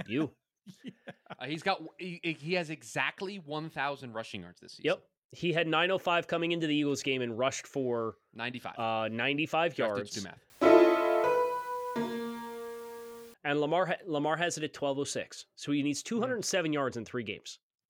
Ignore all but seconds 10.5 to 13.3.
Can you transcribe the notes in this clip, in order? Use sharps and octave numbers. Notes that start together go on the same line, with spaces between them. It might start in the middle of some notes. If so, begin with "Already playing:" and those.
C#4 E4 F4 A4 D#5
B4
A#3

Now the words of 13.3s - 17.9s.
And Lamar Lamar has it at 1206. So he needs 207 yards in three games.